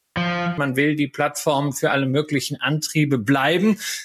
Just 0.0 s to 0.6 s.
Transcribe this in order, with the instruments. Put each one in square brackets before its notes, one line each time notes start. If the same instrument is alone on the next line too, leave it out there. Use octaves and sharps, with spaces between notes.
[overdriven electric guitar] F3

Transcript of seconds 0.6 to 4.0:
Man will die Plattform für alle möglichen Antriebe bleiben,